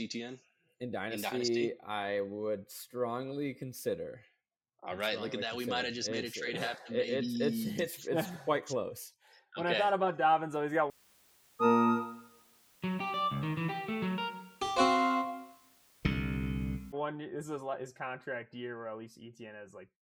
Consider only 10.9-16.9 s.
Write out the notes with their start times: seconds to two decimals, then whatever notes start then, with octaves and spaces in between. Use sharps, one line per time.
11.60 A#2 A#3 A#4 A5 D#6
12.84 F#3
13.00 G4
13.14 D5
13.31 C#2
13.43 D#3
13.57 E3
13.69 G4
13.88 A3
14.02 F#3
14.18 A#4
14.62 G4
14.77 C4 F#4 C5 F5
16.05 C2 D3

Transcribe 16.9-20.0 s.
one. This is his contract year, where at least Etienne has like